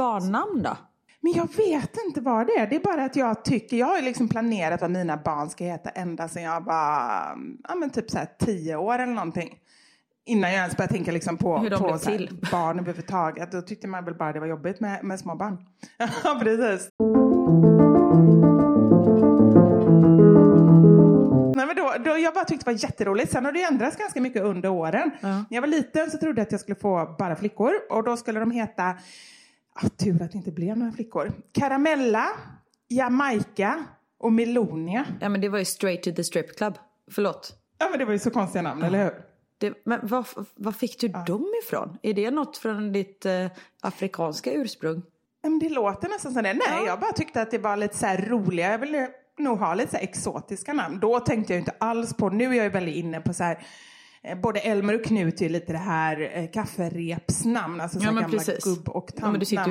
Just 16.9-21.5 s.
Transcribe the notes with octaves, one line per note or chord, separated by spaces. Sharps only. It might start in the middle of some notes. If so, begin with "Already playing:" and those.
A3
C4
F4
E3
A3
D4
F4
E3
A3
D4
D4
A2
F3
A3
D4
A2
F3
A3
E3
E3
G#3
D4
E3
E3
G#3
D4
C4
C3